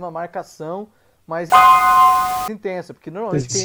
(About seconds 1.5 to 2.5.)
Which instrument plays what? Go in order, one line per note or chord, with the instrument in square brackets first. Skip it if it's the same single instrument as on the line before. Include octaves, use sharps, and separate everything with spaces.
[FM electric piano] F#5 C6 D#6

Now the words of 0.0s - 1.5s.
uma marcação mais